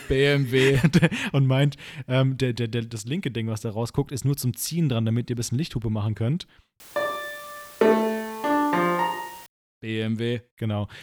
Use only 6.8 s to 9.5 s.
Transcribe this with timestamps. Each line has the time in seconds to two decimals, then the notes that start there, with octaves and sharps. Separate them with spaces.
6.96 D5
7.81 A3
8.44 D4
8.73 F3
8.99 A#5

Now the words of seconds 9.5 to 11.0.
BMW. Genau.